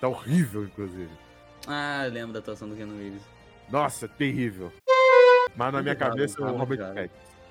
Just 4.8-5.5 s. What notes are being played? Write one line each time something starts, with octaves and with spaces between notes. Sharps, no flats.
C5
B4